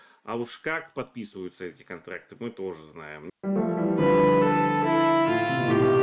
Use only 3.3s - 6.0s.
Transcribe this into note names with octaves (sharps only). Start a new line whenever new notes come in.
G3
F3 A3
E3 G3
D3 F3 B4
A4
E4
A2 F4
C3
B2
A2 G4
B2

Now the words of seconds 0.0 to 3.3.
А уж как подписываются эти контракты, мы тоже знаем.